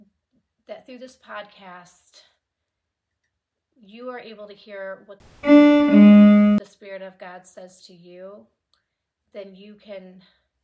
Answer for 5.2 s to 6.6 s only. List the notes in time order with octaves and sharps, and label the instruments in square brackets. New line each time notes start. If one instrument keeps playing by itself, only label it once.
[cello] D4
G#3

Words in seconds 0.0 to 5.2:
that through this podcast, you are able to hear what